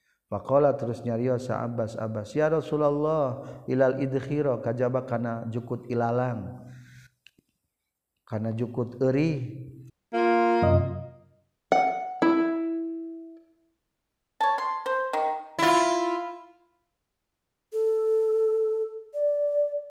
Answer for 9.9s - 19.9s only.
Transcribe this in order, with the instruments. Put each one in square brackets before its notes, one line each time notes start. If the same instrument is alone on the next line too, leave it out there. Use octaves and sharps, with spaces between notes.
[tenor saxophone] A#3 [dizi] F4
[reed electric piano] F#2 C3 D#5
[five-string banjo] F#5
E4
[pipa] C#5 A5
C6
C5
D#3
[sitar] E4 F4
[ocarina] A4
D5